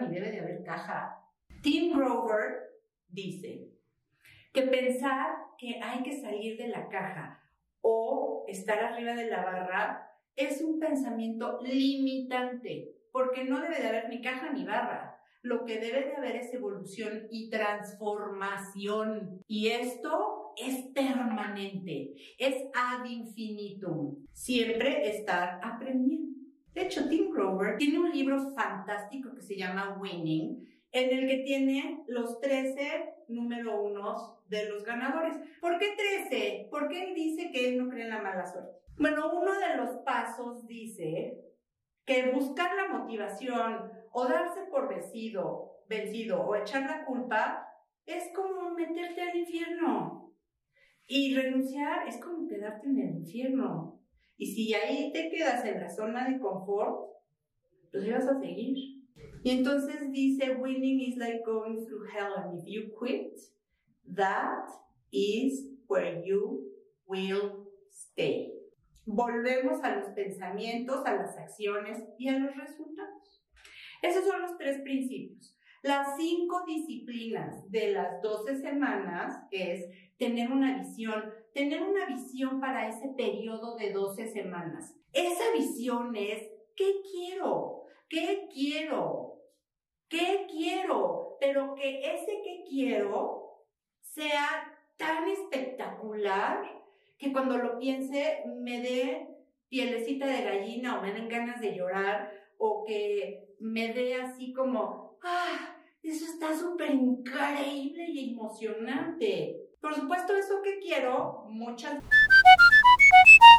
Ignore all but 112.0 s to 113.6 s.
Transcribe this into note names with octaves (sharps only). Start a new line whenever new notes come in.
A6
G6
F#5
F6
A6
B5
C#7
F#5
E7
A#5